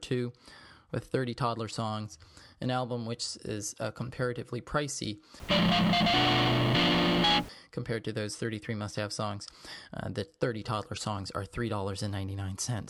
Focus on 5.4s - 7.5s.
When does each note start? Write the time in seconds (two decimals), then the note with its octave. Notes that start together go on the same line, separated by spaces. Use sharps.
5.50 A2 F3 G#3 D5
5.72 F5
5.93 F5
6.06 F5
6.13 B2 A3 D4 F4 F#5
6.74 F3 B3 D4 F4
7.24 G#5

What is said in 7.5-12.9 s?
compared to those 33 must have songs. Uh, the 30 toddler songs are $3.99.